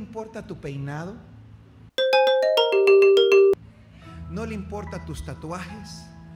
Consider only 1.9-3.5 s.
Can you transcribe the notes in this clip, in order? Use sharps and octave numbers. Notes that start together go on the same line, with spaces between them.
C5
C5 G#5
C5
D#5
A#4 A#5
G4
G4
G4
A#4
G4